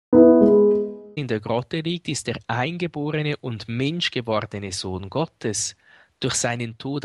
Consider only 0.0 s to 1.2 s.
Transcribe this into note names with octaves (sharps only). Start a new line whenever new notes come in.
B3 E4
G#3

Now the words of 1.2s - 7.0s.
in der Grotte liegt, ist der eingeborene und menschgewordene Sohn Gottes. Durch seinen Tod